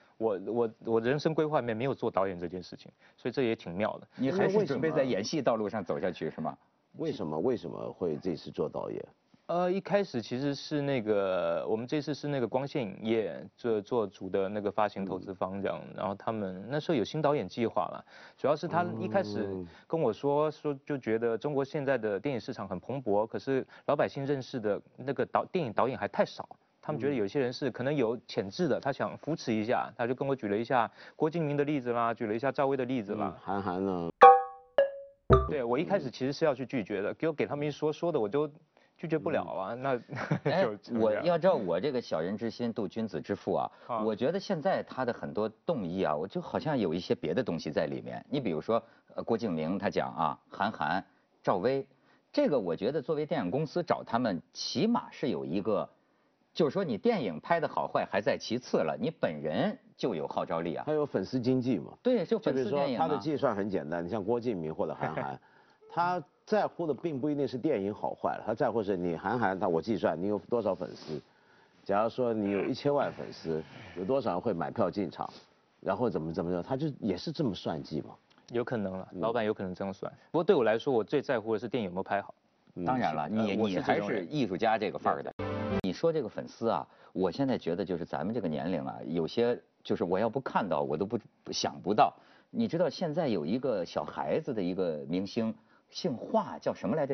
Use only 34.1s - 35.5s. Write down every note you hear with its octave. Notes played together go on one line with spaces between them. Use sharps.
B4 G5 C#6 D#6 G#6
C#5
C#2 C3 D6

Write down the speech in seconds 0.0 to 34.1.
我我我人生规划里面没有做导演这件事情，所以这也挺妙的。你还是准备在演戏道路上走下去是吗？为什么为什么会这次做导演？呃，一开始其实是那个我们这次是那个光线影业做做主的那个发行投资方这样，然后他们那时候有新导演计划了，主要是他一开始跟我说说就觉得中国现在的电影市场很蓬勃，可是老百姓认识的那个导电影导演还太少，他们觉得有些人是可能有潜质的，他想扶持一下，他就跟我举了一下郭敬明的例子啦，举了一下赵薇的例子啦，韩寒呢？